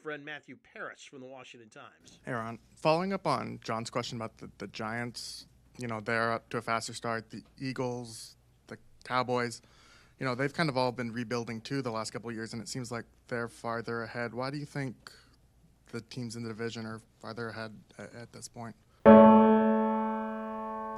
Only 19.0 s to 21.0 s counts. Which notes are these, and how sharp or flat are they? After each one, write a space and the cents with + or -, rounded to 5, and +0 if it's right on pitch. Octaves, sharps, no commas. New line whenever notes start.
A3 -5 C#5 +20